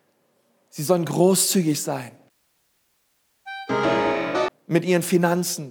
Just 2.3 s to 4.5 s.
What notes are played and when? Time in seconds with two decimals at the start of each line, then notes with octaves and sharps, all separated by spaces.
3.47 G5
3.69 C3 G#3 G#4 A#4
3.83 A#1 E4 C#5
4.35 F#4 D#5 A5 D6 E6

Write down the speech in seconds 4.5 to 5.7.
mit ihren Finanzen.